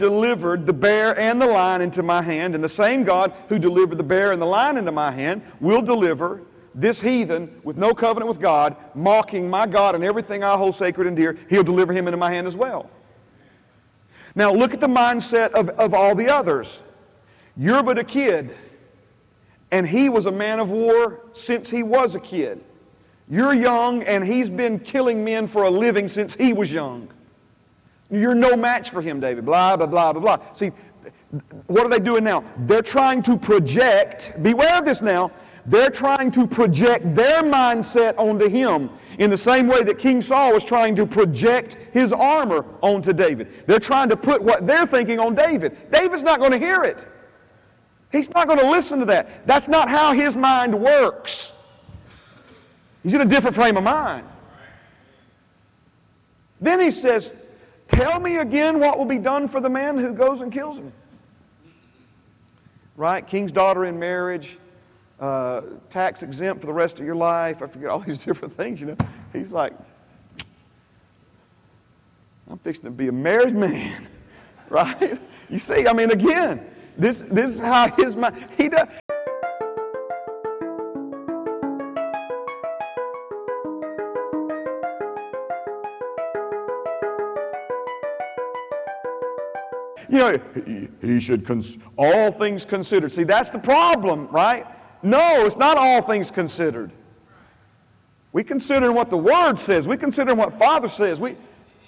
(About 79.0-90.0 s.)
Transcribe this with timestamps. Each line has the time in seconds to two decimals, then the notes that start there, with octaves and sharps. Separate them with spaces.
79.09 D5
79.27 C5
79.43 F5
79.61 A4
79.77 A4
79.94 C5
80.10 F5
80.28 A4
80.45 A4
80.61 E4
80.79 A4
80.95 C#4
81.12 C#5
81.28 E4
81.46 A4
81.63 C#4
81.80 C#5
81.96 E5
82.14 G#5
82.30 B4
82.48 C#6
82.64 E5
82.81 G#5
82.97 B4
83.14 C#6
83.31 G#4
83.48 B4
83.65 D#4
83.82 D#5
83.98 G#4
84.15 B4
84.33 D#4
84.50 D#5
84.66 C5
84.83 F5
85.01 G#4
85.17 G#5
85.33 C5
85.50 F5
85.67 G#4
85.84 G#5
86.01 B4
86.18 E5
86.35 G#4
86.52 G#4
86.68 B4
86.86 E5
87.02 G#4
87.19 G#4
87.36 D5
87.53 F#5
87.70 B4
87.87 B5
88.03 D5
88.20 F#5
88.38 B4
88.55 B5
88.72 D5
88.87 G5
89.05 B4
89.22 B4
89.38 D5
89.55 G5
89.72 B4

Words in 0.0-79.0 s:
delivered the bear and the lion into my hand, and the same God who delivered the bear and the lion into my hand will deliver this heathen with no covenant with God, mocking my God and everything I hold sacred and dear, he'll deliver him into my hand as well. Now look at the mindset of, of all the others. You're but a kid. And he was a man of war since he was a kid. You're young, and he's been killing men for a living since he was young. You're no match for him, David. Blah, blah, blah, blah, blah. See, what are they doing now? They're trying to project, beware of this now, they're trying to project their mindset onto him in the same way that King Saul was trying to project his armor onto David. They're trying to put what they're thinking on David. David's not going to hear it. He's not going to listen to that. That's not how his mind works. He's in a different frame of mind. Then he says, Tell me again what will be done for the man who goes and kills him. Right? King's daughter in marriage, uh, tax exempt for the rest of your life. I forget all these different things, you know. He's like, I'm fixing to be a married man, right? You see, I mean, again, this, this is how his mind, he does,